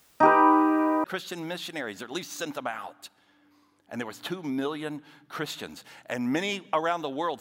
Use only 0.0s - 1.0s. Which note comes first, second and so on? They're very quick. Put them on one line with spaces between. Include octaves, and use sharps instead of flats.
D#4 G4 B4